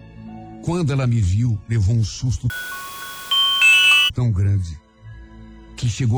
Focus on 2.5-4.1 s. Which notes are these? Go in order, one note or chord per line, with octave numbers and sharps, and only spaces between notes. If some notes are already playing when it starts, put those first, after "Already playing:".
Already playing: F#6
C#6
F#6
C#6 G7
F#6 E7
F#7
E7
D6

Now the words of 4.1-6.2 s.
tão grande que chegou